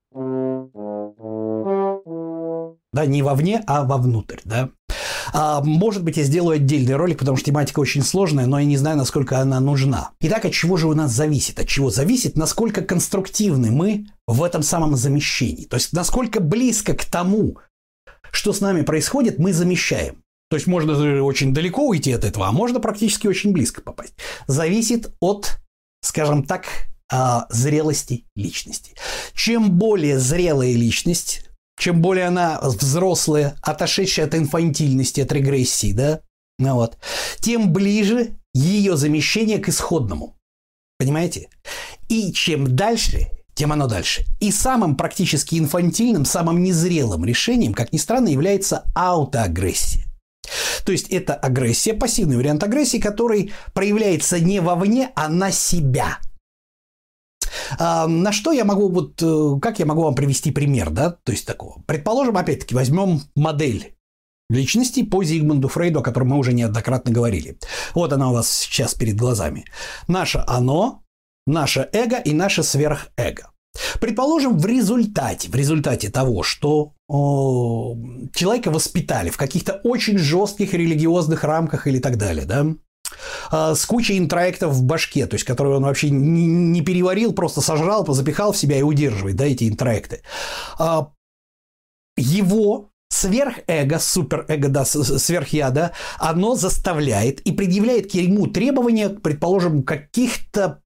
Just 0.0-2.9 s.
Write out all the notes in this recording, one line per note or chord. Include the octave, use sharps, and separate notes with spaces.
C3
G#2
A2
G3
E3